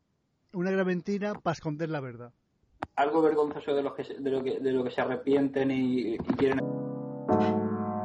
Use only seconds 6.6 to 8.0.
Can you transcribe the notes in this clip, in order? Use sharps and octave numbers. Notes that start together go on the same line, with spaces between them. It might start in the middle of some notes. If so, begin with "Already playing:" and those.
Already playing: C#3 E3 G#3 B3 D4
G#2 F#3 A3